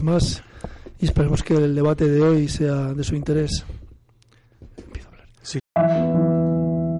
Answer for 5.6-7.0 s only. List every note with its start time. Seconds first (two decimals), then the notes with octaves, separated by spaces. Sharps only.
5.76 E3 E5
5.95 B3
6.14 E3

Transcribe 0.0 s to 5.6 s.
más y esperemos que el debate de hoy sea de su interés. Sí,